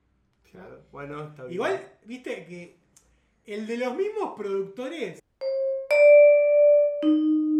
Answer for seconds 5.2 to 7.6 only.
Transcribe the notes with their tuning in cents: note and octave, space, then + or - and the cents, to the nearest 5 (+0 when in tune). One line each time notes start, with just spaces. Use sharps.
C5 +45
D5 -5
D#4 -15